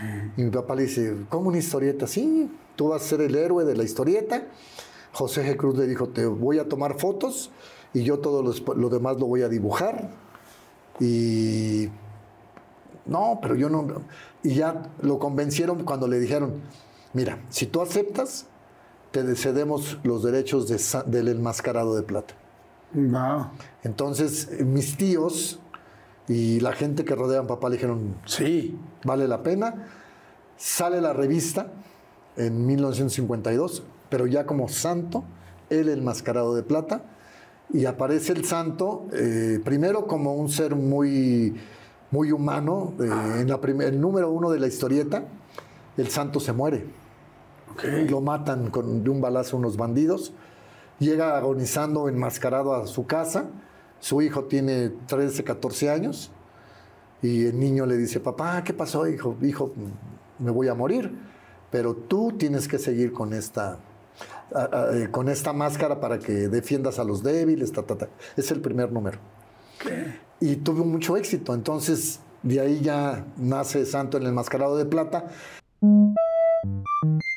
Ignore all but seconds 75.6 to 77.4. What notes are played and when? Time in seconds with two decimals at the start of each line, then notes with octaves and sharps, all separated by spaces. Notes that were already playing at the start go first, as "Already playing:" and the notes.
75.82 G#3
76.16 E5
76.63 G2
76.86 D6
77.03 D#3
77.20 C7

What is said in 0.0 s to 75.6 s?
Y mi papá le dice, ¿cómo una historieta? Sí, tú vas a ser el héroe de la historieta. José G. Cruz le dijo, te voy a tomar fotos y yo todo lo, lo demás lo voy a dibujar. Y no, pero yo no. Y ya lo convencieron cuando le dijeron, mira, si tú aceptas, te cedemos los derechos de del enmascarado de plata. Wow. Entonces, mis tíos y la gente que rodea a mi papá le dijeron, Sí. vale la pena. Sale la revista en 1952, pero ya como santo, el enmascarado de plata, y aparece el santo eh, primero como un ser muy, muy humano. eh, en la el número uno de la historieta, el santo se muere. Lo matan con, de un balazo unos bandidos. Llega agonizando, enmascarado a su casa. Su hijo tiene 13, 14 años. Y el niño le dice, papá, ¿qué pasó, hijo? Hijo, me voy a morir. Pero tú tienes que seguir con esta, a- a- eh, con esta máscara para que defiendas a los débiles. ta, ta, ta". Es el primer número. Y tuvo mucho éxito. Entonces, de ahí ya nace Santo en el Enmascarado de Plata.